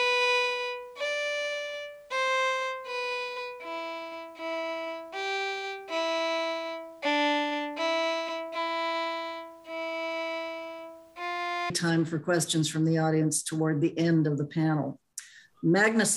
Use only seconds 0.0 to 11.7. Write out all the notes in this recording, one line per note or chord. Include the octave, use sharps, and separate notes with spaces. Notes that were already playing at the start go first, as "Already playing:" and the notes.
Already playing: B4
D5
C5
B4
E4
E4
G4
E4
D4
E4
E4
E4
F4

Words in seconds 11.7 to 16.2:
time for questions from the audience toward the end of the panel. Magnus